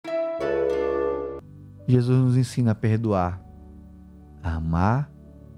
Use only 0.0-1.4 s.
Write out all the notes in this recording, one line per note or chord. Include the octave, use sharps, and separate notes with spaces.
E4 E5
C#2 A4 B4 C#5
D4 F4